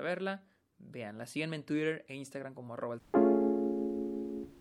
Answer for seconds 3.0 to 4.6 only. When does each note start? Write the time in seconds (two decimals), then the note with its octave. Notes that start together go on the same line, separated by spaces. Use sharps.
3.14 A3 C#4 F4 G#4